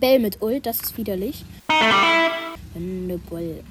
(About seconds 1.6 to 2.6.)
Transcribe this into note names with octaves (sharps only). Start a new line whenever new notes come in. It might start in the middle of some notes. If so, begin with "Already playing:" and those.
D#4
A3
G3
E4